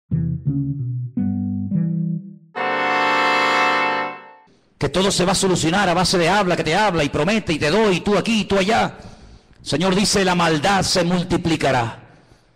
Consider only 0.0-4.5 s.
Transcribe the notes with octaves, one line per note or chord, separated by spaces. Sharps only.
E2 C3 E3
D2 C#3 C4 C#4
B2
G2 G3 B3
E3 G3
G2 D3 A#3 C4 F#4 A4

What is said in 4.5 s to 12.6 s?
que todo se va a solucionar a base de habla, que te habla y promete y te doy, y tú aquí y tú allá. Señor dice, la maldad se multiplicará